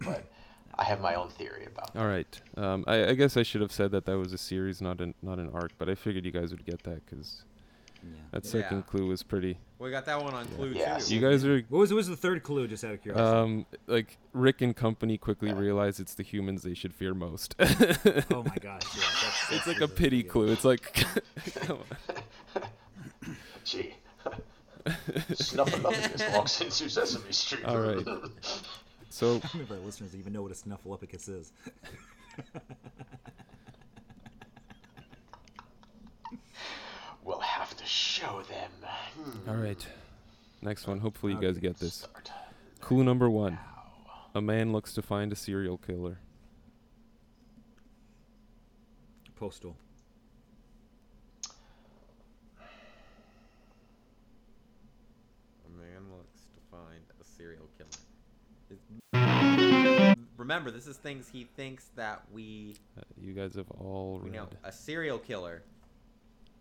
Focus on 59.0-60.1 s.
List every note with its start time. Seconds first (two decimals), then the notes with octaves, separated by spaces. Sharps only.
59.14 B2
59.27 B1
59.41 C#4
59.58 F#4
59.72 C4
59.85 C5
59.98 G3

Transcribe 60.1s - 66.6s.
Remember, this is things he thinks that we Uh, you guys have all we read. know. A serial killer.